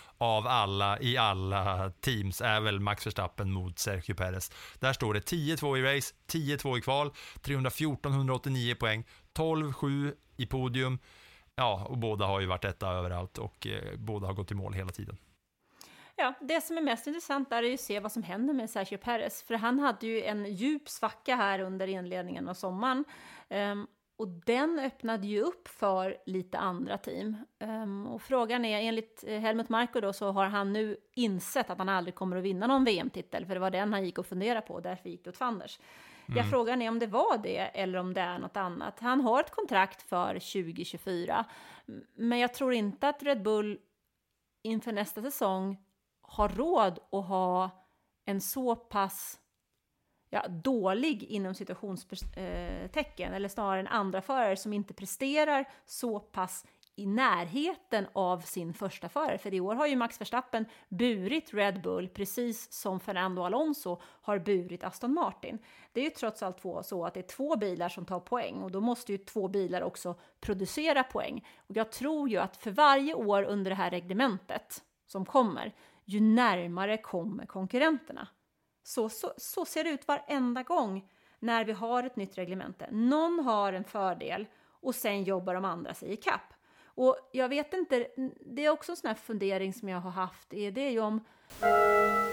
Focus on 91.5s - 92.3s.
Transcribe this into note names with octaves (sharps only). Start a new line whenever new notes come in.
G#3 A#4 E5 F5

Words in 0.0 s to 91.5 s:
av alla i alla teams är väl Max Verstappen mot Sergio Perez. Där står det 10-2 i race, 10-2 i kval, 314 189 poäng, 12-7 i podium. Ja, och båda har ju varit etta överallt och eh, båda har gått i mål hela tiden. Ja, det som är mest intressant är ju att se vad som händer med Sergio Perez, för han hade ju en djup svacka här under inledningen av sommaren. Um, och den öppnade ju upp för lite andra team. Um, och frågan är, enligt eh, Helmut Marko då, så har han nu insett att han aldrig kommer att vinna någon VM-titel, för det var den han gick och funderade på, och därför gick det åt fanders. Mm. Ja, frågan är om det var det, eller om det är något annat. Han har ett kontrakt för 2024, men jag tror inte att Red Bull inför nästa säsong har råd att ha en så pass ja, dålig inom situationstecken, eller snarare en andra förare som inte presterar så pass i närheten av sin första förare. För i år har ju Max Verstappen burit Red Bull precis som Fernando Alonso har burit Aston Martin. Det är ju trots allt två, så att det är två bilar som tar poäng och då måste ju två bilar också producera poäng. Och jag tror ju att för varje år under det här reglementet som kommer, ju närmare kommer konkurrenterna. Så, så, så ser det ut varenda gång när vi har ett nytt reglemente. Någon har en fördel och sen jobbar de andra sig i kapp. Och jag vet inte, det är också en sån här fundering som jag har haft, är det ju om